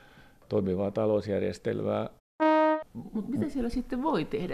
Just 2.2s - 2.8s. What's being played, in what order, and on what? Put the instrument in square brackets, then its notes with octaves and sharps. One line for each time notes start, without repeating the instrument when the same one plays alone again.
[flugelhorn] D#4